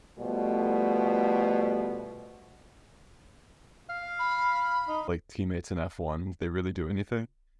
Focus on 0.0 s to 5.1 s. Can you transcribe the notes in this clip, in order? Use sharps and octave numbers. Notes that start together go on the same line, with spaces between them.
B2 F3 G3 A3
F5
B5
D#4